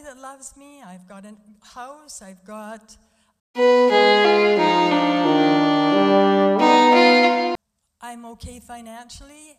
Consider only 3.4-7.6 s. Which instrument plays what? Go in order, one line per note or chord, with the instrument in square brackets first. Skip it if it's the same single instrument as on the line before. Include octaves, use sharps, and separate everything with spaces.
[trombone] B3 [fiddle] B4
[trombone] G#3 [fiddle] G#4
[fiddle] F4
[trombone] F3 [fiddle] D#4
[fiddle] D4
[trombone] D#3
D#3
G3
[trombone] B3 [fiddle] D#4
[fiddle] F4